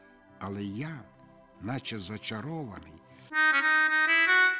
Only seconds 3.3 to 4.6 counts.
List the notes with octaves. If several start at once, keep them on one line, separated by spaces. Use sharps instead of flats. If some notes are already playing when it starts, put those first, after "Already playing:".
D#4
C#4
D#4
D#4
E4
F#4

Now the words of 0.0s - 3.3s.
Але я, наче зачарований,